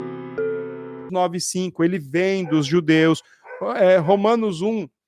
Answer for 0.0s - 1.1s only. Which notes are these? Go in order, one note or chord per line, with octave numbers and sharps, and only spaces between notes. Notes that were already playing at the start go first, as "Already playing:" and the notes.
Already playing: C3 E3 B3 F#4
A4